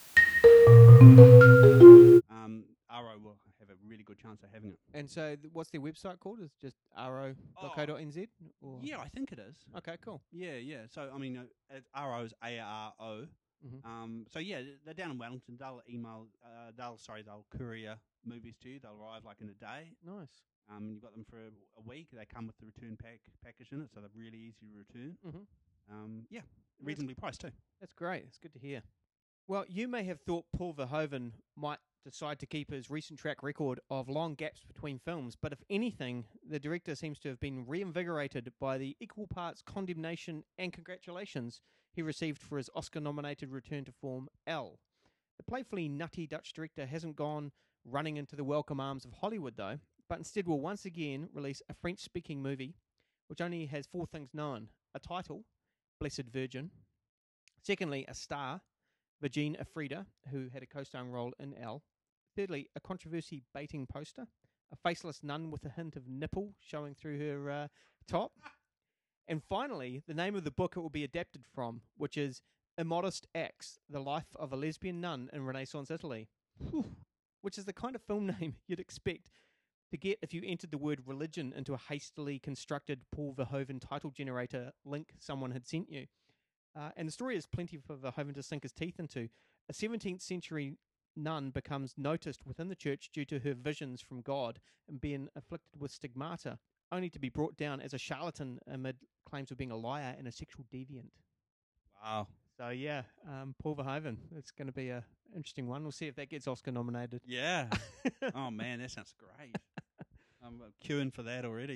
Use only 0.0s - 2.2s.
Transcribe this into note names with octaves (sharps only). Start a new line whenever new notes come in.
A#6
A#4
A#2
B2
C4
B4
F6
G#4
F4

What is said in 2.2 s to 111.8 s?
Um, Aro will have a really good chance of having it. And so, th- what's their website called? Is it just ro.co.nz? Or? Yeah, I think it is. Okay, cool. Yeah, yeah. So I mean, uh, Aro's A R O. Mhm. Um, so yeah, they're down in Wellington. They'll email. Uh, they'll sorry, they'll courier movies to you. They'll arrive like in a day. Nice. Um, you've got them for a, a week. They come with the return pack package in it, so they're really easy to return. Mhm. Um, yeah, reasonably priced too. That's great. It's good to hear. Well, you may have thought Paul Verhoeven might decide to keep his recent track record of long gaps between films, but if anything, the director seems to have been reinvigorated by the equal parts condemnation and congratulations he received for his Oscar nominated return to form Elle. The playfully nutty Dutch director hasn't gone running into the welcome arms of Hollywood, though, but instead will once again release a French speaking movie which only has four things known a title, Blessed Virgin, secondly, a star, Virginie Efira, who had a co starring role in Elle, thirdly, a controversy baiting poster, a faceless nun with a hint of nipple showing through her uh, top. And finally, the name of the book it will be adapted from, which is Immodest Acts The Life of a Lesbian Nun in Renaissance Italy. Whew. Which is the kind of film name you'd expect to get if you entered the word religion into a hastily constructed Paul Verhoeven title generator link someone had sent you. Uh, and the story is plenty for Verhoeven to sink his teeth into. A 17th century nun becomes noticed within the church due to her visions from God and being afflicted with stigmata, only to be brought down as a charlatan amid claims of being a liar and a sexual deviant. Wow. So yeah, um, Paul Verhoeven. It's going to be a interesting one. We'll see if that gets Oscar nominated. Yeah. oh man, that sounds great. I'm uh, queuing for that already.